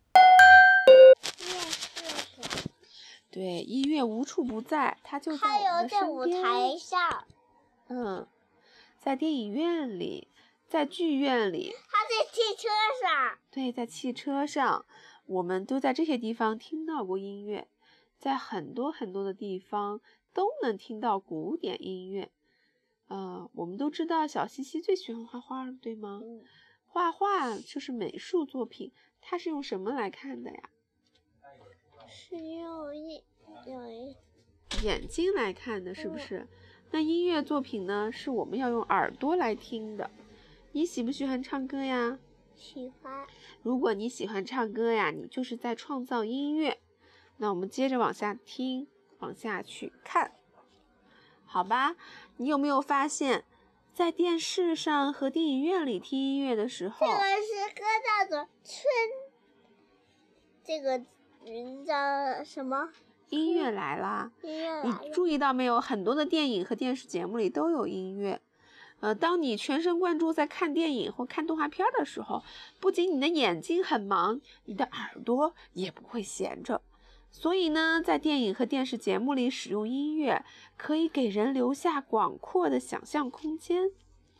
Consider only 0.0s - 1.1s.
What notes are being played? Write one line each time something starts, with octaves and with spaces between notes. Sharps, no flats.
F#5
G6
C5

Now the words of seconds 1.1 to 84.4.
电视上。对，音乐无处不在，它就在我们的身在舞台上，嗯，在电影院里，在剧院里，它在汽车上。对，在汽车上，我们都在这些地方听到过音乐，在很多很多的地方都能听到古典音乐。呃，我们都知道小西西最喜欢画画，对吗？嗯，画画就是美术作品，它是用什么来看的呀？是用一有一眼睛来看的，是不是？那音乐作品呢？是我们要用耳朵来听的。你喜不喜欢唱歌呀？喜欢。如果你喜欢唱歌呀，你就是在创造音乐。那我们接着往下听，往下去看，好吧？你有没有发现，在电视上和电影院里听音乐的时候这，个是歌叫做《春》，这个名叫什么？音乐来啦？音乐你。注意到没有？很多的电影和电视节目里都有音乐。呃，当你全神贯注在看电影或看动画片的时候，不仅你的眼睛很忙，你的耳朵也不会闲着。所以呢，在电影和电视节目里使用音乐，可以给人留下广阔的想象空间。